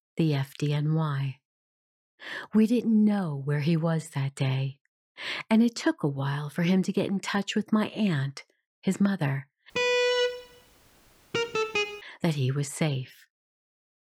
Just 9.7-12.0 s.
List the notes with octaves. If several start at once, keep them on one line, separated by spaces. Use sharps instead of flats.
B4
A#4
A4
G#4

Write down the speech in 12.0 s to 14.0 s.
that he was safe.